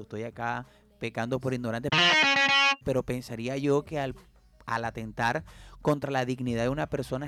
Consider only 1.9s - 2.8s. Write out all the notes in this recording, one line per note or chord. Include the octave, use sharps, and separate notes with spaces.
D#3
F3
D#4
C#4
C#4
C#4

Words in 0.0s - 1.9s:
estoy acá pecando por ignorante,